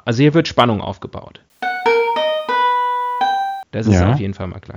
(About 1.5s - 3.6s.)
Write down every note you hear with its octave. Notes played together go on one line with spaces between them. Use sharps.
F#5
A#4
D#5
B4
G5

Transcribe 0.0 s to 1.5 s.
Also hier wird Spannung aufgebaut.